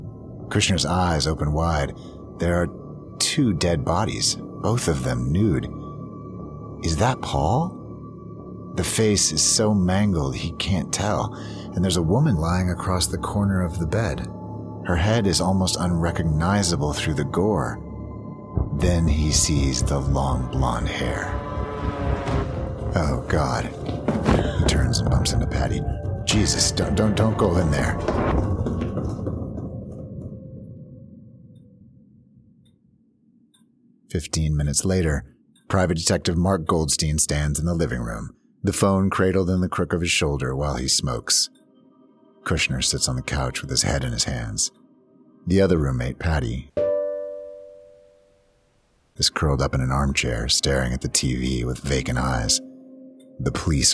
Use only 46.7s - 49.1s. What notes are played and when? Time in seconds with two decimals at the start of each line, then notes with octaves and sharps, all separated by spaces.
46.77 B4 D5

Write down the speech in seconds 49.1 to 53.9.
is curled up in an armchair, staring at the TV with vacant eyes. The police